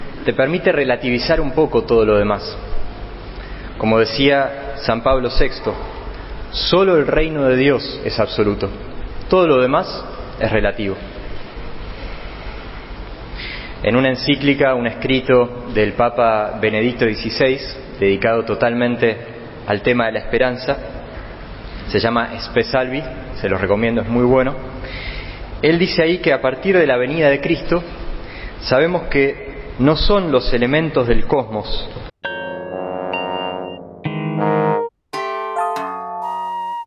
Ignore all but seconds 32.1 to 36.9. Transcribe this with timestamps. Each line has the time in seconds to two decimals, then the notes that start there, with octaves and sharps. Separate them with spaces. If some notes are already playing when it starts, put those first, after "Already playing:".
32.25 G#1 F2 C#5 A#5 G6
32.70 F#2
33.13 A#5
34.05 D#3 E3 G#3
34.38 G#2 A#4
35.13 A3 G4 C6
35.56 F5 A5 D#6
35.76 F#2
36.22 A#5